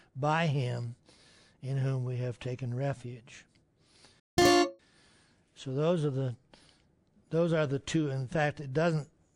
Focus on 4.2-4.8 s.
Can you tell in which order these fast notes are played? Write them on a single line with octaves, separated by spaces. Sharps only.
F4 D4 C#5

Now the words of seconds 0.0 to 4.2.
by Him in whom we have taken refuge.